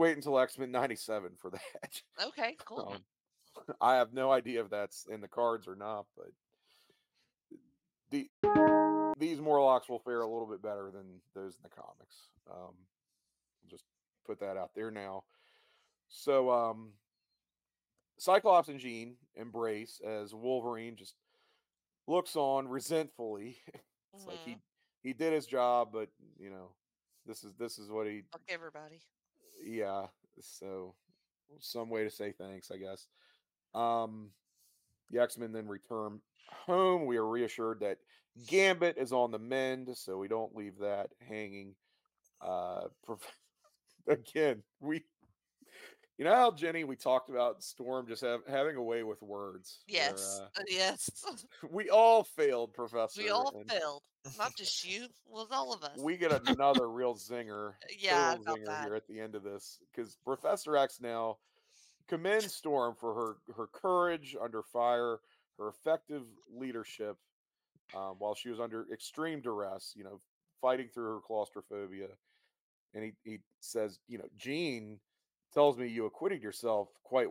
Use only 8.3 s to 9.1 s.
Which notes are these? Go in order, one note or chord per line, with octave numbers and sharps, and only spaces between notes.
G#4
D#4
D#4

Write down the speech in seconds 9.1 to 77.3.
these Morlocks will fare a little bit better than those in the comics. Um, just put that out there now. So, um, Cyclops and Jean embrace as Wolverine just looks on resentfully. it's like he he did his job, but you know, this is this is what he Fuck everybody. yeah so some way to say thanks i guess um the x-men then return home we are reassured that gambit is on the mend so we don't leave that hanging uh again we you know how jenny we talked about storm just have, having a way with words Yes. uh, uh, yes. we all failed professor we all and failed. Not just you. Well, all of us. we get another real zinger yeah, zinger that. here at the end of this because Professor X now commends Storm for her her courage under fire, her effective leadership um, while she was under extreme duress. You know, fighting through her claustrophobia, and he he says, you know, Jean tells me you acquitted yourself quite